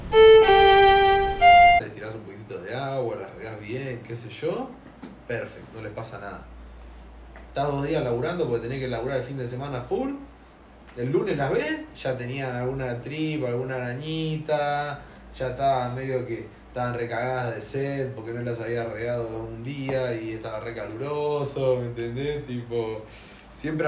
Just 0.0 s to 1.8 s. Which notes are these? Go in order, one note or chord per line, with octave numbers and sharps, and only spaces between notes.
A4
G4
F5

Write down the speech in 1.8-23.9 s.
les tirás un poquito de agua, las regás bien, qué sé yo. Perfecto, no les pasa nada. Estás dos días laburando porque tenés que laburar el fin de semana full. El lunes las ves, ya tenían alguna tripa, alguna arañita, ya estaban medio que estaban recagadas de sed porque no las había regado un día y estaba re caluroso, ¿me entendés? Tipo, siempre